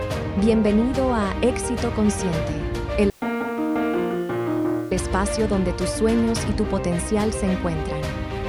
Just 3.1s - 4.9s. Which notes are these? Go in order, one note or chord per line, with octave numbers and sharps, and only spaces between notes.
A#3
A#3
D#4
A#3
F3
F3
A#2
D#4
A#2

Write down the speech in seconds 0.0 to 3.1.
Bienvenido a Éxito Consciente, el